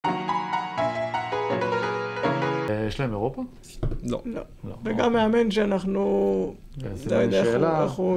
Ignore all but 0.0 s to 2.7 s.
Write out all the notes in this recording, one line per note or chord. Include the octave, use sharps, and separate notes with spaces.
D#3 F#3 A#3 F#5 A#5
G#5 B5
F#5 A#5
A#2 A#3 E5 G#5
E5 G#5
F#5 A#5
G#4 B4
A#2 F#3 A#3 C#5
B4
A#4
G#4 B4
B4
C#3 E3 A#3 A#4 C#5
G#4 B4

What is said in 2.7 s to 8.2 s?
יש להם אירופה? לא. לא. לא. וגם מאמן שאנחנו... כן, לא יודע איך הוא-.